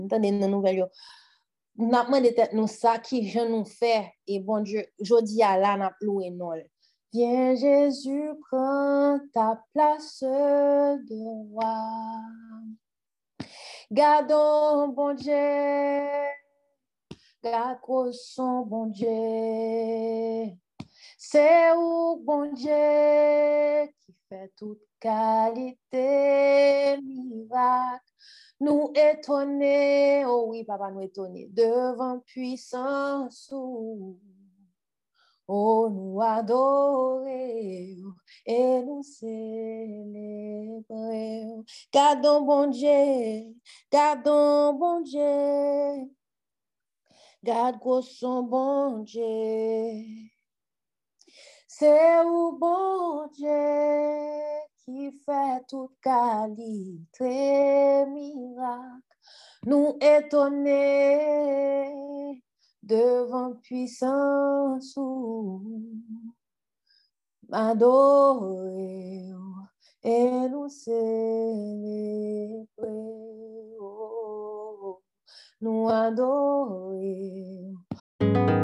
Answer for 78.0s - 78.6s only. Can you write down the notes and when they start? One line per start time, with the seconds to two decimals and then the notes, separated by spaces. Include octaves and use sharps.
78.20 G#2 F#3 G#3 C#4 B4
78.35 B3
78.48 D#3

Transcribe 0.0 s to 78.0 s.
Entendez nos nouvelles. Nous avons demandé nous ça qui je nous fait. Et bon Dieu, je dis à la, n'a loué nous. Viens Jésus, prends ta place de roi. Gardons, bon Dieu, garde son bon Dieu. C'est où, bon Dieu, qui fait toute qualité, miracle. Nous étonner, oh oui, papa, nous étonner devant puissance. Oh, nous adorer et nous célébrer. Gardons, bon Dieu, gardons, bon Dieu. Garde son bon Dieu. C'est où bon Dieu qui fait toute qualité miracle. Nous étonner devant puissance adorer et nous célébrer. Nous adorer